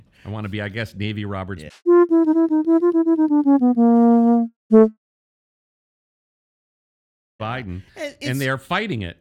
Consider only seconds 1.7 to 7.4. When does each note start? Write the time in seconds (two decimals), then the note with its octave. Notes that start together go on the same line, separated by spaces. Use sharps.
1.86 F4
2.10 E4
2.26 D#4
2.34 E4
2.50 D#4
2.66 E4
2.81 F4
2.93 E4
3.05 E4
3.17 D#4
3.29 D4
3.45 C#4
3.60 B3
3.76 A#3
4.71 A3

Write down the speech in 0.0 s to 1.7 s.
I want to be, I guess, Navy Roberts Yeah.